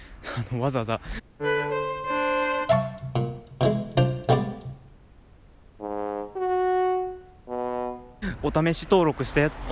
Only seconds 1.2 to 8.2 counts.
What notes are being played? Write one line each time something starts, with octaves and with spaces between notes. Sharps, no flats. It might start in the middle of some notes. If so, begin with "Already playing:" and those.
D3 B4
C5
D4 C5
E5 F5 A5 C#6
A#2
B2 E3 G#3
D4 F4 C5
A#1 G3 G#3 B3 D5
G#2
F#4
B2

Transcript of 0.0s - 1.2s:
あのわざわざ